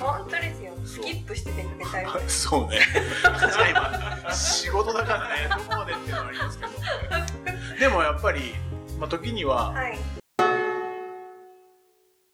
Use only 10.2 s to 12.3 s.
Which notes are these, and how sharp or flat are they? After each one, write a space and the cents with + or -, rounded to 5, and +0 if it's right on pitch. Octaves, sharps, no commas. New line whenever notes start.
F#4 +0 A4 -35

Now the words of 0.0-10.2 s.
本当ですよスキップしててくれたよ そうね。仕事だからね、どこまでっていうのはありますけど。でもやっぱり、まあ、時には、はい